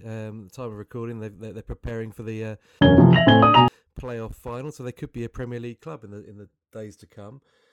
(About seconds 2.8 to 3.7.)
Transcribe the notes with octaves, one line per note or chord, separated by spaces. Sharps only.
E1 F#2 C#4 G#6 G7
C3 E3 F3
E5 A#6 F7 F#7
A2 C4 G#5 G#6 G7
D4 D#6
B2 G#5 A#5 D#6 F7